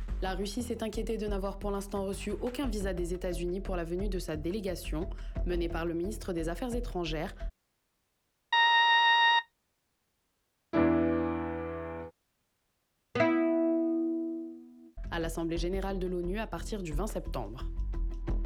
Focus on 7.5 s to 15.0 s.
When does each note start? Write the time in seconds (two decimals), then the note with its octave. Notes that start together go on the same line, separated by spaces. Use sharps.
8.53 A#5
10.73 E2 E3 D4 E4
13.15 B3 E4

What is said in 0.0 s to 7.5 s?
la Russie s'est inquiétée de n'avoir pour l'instant reçu aucun visa des États-Unis pour la venue de sa délégation, menée par le ministre des Affaires étrangères,